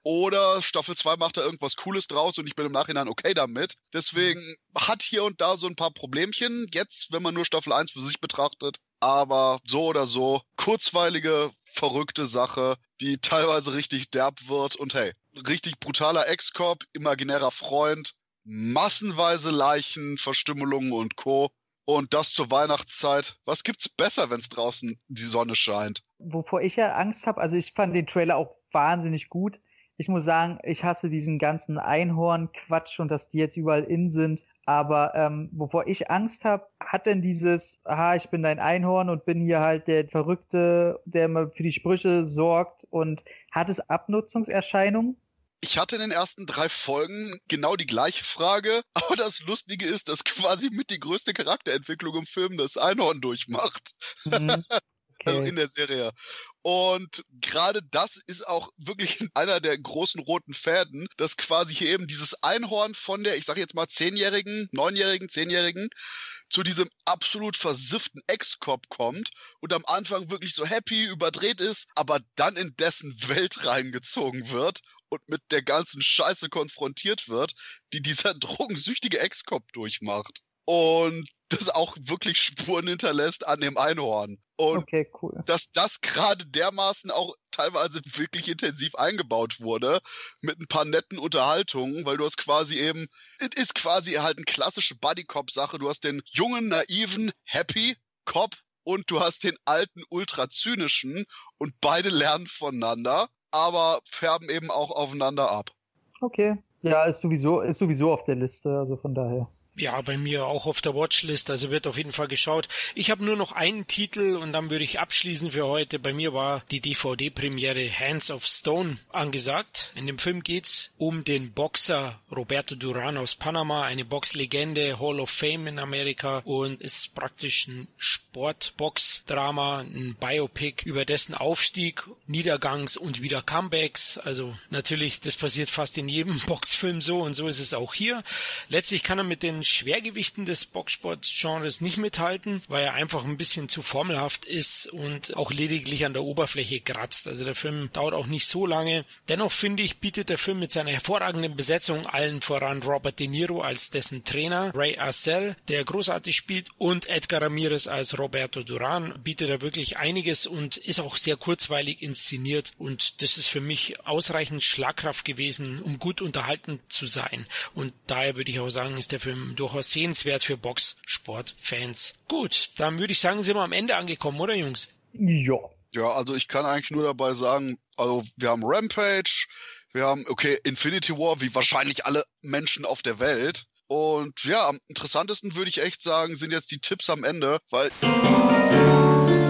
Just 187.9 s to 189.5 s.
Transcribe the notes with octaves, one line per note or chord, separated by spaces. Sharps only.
A#3 B3 C5
G3 B3 C4
A#4 D#5
D3 F#3 A3 C#4
F#4
F4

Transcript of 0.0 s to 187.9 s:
Oder Staffel 2 macht da irgendwas Cooles draus und ich bin im Nachhinein okay damit. Deswegen hat hier und da so ein paar Problemchen. Jetzt, wenn man nur Staffel 1 für sich betrachtet. Aber so oder so, kurzweilige, verrückte Sache, die teilweise richtig derb wird. Und hey, richtig brutaler Ex-Cop, imaginärer Freund, massenweise Leichen, Verstümmelungen und Co. Und das zur Weihnachtszeit. Was gibt's besser, wenn's draußen die Sonne scheint? Wovor ich ja Angst habe, also ich fand den Trailer auch wahnsinnig gut. Ich muss sagen, ich hasse diesen ganzen Einhorn-Quatsch und dass die jetzt überall in sind. Aber ähm, wovor ich Angst habe, hat denn dieses, aha, ich bin dein Einhorn und bin hier halt der Verrückte, der immer für die Sprüche sorgt und hat es Abnutzungserscheinungen? Ich hatte in den ersten drei Folgen genau die gleiche Frage, aber das Lustige ist, dass quasi mit die größte Charakterentwicklung im Film das Einhorn durchmacht. Mhm. Also in der Serie. Und gerade das ist auch wirklich einer der großen roten Fäden, dass quasi hier eben dieses Einhorn von der, ich sage jetzt mal, zehnjährigen, neunjährigen, zehnjährigen zu diesem absolut versifften Ex-Cop kommt und am Anfang wirklich so happy, überdreht ist, aber dann in dessen Welt reingezogen wird und mit der ganzen Scheiße konfrontiert wird, die dieser drogensüchtige Ex-Cop durchmacht. Und das auch wirklich Spuren hinterlässt an dem Einhorn. Und okay, cool. dass das gerade dermaßen auch teilweise wirklich intensiv eingebaut wurde, mit ein paar netten Unterhaltungen, weil du hast quasi eben, es ist quasi halt eine klassische Buddy-Cop-Sache. Du hast den jungen, naiven, happy Cop und du hast den alten, ultra zynischen und beide lernen voneinander, aber färben eben auch aufeinander ab. Okay. Ja, ist sowieso, ist sowieso auf der Liste, also von daher. Ja, bei mir auch auf der Watchlist, also wird auf jeden Fall geschaut. Ich habe nur noch einen Titel und dann würde ich abschließen für heute. Bei mir war die DVD-Premiere Hands of Stone angesagt. In dem Film geht's um den Boxer Roberto Duran aus Panama, eine Boxlegende, Hall of Fame in Amerika und ist praktisch ein Sportbox-Drama, ein Biopic über dessen Aufstieg, Niedergangs und wieder Comebacks. Also natürlich, das passiert fast in jedem Boxfilm so und so ist es auch hier. Letztlich kann er mit den Schwergewichten des Boxsportgenres nicht mithalten, weil er einfach ein bisschen zu formelhaft ist und auch lediglich an der Oberfläche kratzt. Also der Film dauert auch nicht so lange. Dennoch finde ich, bietet der Film mit seiner hervorragenden Besetzung allen voran Robert De Niro als dessen Trainer, Ray Arcel, der großartig spielt, und Edgar Ramirez als Roberto Duran, bietet er wirklich einiges und ist auch sehr kurzweilig inszeniert und das ist für mich ausreichend Schlagkraft gewesen, um gut unterhalten zu sein. Und daher würde ich auch sagen, ist der Film durchaus sehenswert für Boxsportfans. Gut, dann würde ich sagen, sind wir am Ende angekommen, oder Jungs? Ja. Ja, also ich kann eigentlich nur dabei sagen, also wir haben Rampage, wir haben, okay, Infinity War, wie wahrscheinlich alle Menschen auf der Welt. Und ja, am interessantesten würde ich echt sagen, sind jetzt die Tipps am Ende, weil